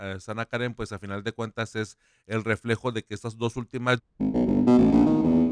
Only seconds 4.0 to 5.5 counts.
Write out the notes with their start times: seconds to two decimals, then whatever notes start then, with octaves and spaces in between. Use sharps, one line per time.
4.19 G#1
4.34 B1
4.46 G1
4.67 B2
4.78 A1
4.92 A#1
5.06 D#3
5.23 E2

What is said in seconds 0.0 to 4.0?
Sana Karen, pues a final de cuentas es el reflejo de que estas dos últimas